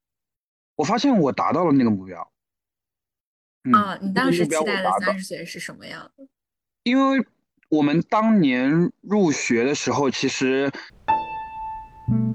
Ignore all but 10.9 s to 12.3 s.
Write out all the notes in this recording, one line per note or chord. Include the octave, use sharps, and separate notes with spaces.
A5
B2 G3 A3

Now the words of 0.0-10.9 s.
我发现我达到了那个目标。啊，你当时期待的三十岁是什么样的？因为。我们当年入学的时候，其实